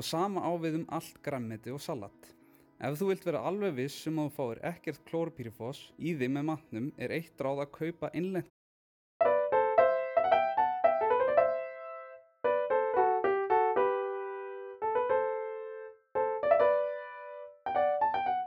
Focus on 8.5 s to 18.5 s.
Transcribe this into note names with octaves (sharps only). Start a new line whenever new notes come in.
E5
B4 D5
A4 C5
C5 E5
E5
F#5
E5 G5
F#5 A5
E5 G5
A4
B4
C5
D5
C5 E5
B4 D5
A4 C5
B4
F#4 A4
G4
F#4 A4
G4 B4
A4
B4
A4 C5
A4 C5
D5
E5
B4 D5
G5
D5 F#5
A5
G5
F#5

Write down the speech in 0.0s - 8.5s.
sama ávið um allt grammeti og salat. Ef þú vilt vera alveg viss sem um að þú fáir ekkert klórpýrifós í því með matnum er eitt ráð að kaupa innlent